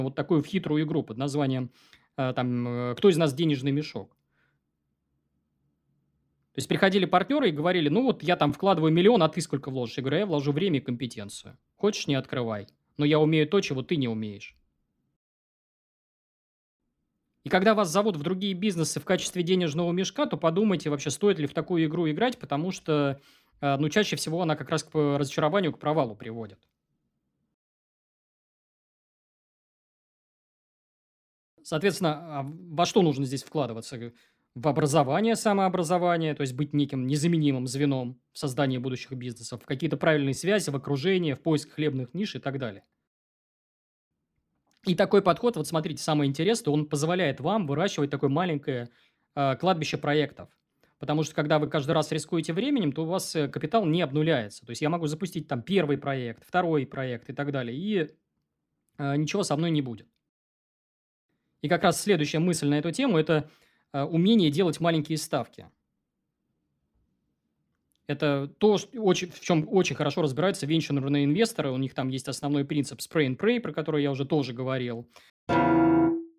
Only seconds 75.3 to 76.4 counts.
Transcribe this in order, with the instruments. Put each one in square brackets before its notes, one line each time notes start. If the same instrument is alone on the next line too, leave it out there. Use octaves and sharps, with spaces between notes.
[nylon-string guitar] E2 A2 C#3 F3